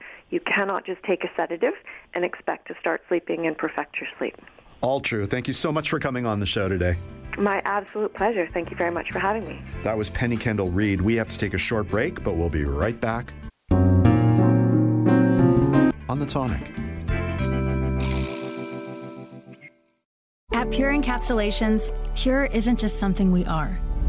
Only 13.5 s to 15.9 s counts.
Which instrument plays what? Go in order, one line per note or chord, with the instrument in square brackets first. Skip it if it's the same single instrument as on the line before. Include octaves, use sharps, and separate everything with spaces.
[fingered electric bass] F#2 [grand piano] F#3 C4
[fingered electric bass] A#2 [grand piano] D#3
[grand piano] F#3 C4
D#3
F#3 C4
[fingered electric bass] C3 [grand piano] F3
[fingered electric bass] C3
C#3
[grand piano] C4 D#4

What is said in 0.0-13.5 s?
You cannot just take a sedative and expect to start sleeping and perfect your sleep. All true. Thank you so much for coming on the show today. My absolute pleasure. Thank you very much for having me. That was Penny Kendall Reed. We have to take a short break, but we'll be right back